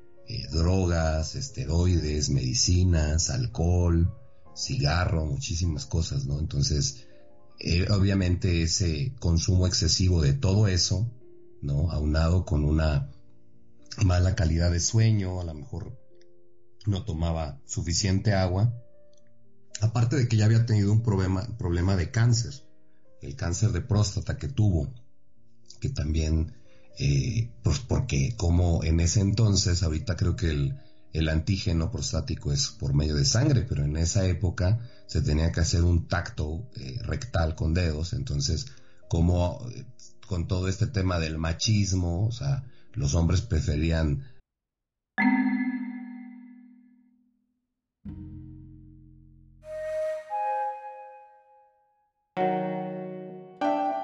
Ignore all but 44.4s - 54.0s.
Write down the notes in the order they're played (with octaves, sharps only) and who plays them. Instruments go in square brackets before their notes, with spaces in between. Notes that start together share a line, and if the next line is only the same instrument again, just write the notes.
[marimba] G#3 B3 C4
[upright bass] F1 D#4
[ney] D#5
[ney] C5 [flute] G#5
[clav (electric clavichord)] D#3 F#3 [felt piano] F#4
[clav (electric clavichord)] D4 [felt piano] E5 G5